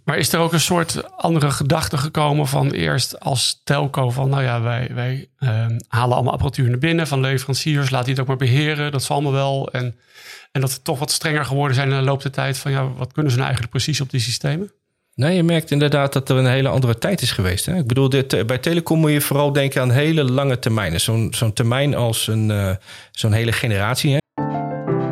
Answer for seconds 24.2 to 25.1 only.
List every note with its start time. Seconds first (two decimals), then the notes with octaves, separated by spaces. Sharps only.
24.38 D3 A3 C4 A5
24.54 F5
24.71 C5
24.87 C3 E3 G3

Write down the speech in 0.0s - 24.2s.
Maar is er ook een soort andere gedachte gekomen van eerst als telco van nou ja, wij, wij ehm, halen allemaal apparatuur naar binnen van leveranciers, laat die het ook maar beheren, dat zal allemaal wel. En, en dat ze toch wat strenger geworden zijn in de loop der tijd van ja, wat kunnen ze nou eigenlijk precies op die systemen? Nee, je merkt inderdaad dat er een hele andere tijd is geweest. Hè? Ik bedoel, dit, eh, bij telecom moet je vooral denken aan hele lange termijnen. Zo'n termijn als een, eh, zo'n hele generatie, hè?